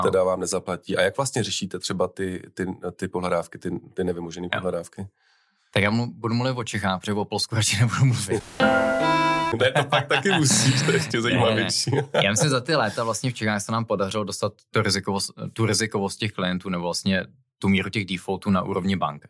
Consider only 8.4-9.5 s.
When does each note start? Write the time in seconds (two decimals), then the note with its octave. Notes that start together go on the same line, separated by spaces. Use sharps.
8.60 F1 A2 C4 E5 F6
9.00 D#3 E4